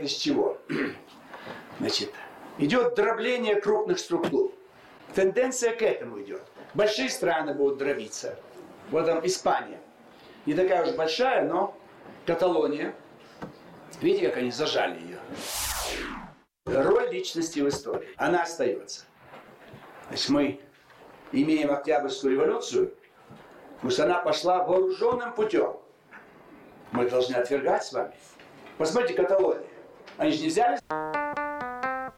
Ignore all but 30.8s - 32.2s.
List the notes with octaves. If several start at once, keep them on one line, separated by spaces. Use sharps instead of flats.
D#3
D4
D4
B3
C4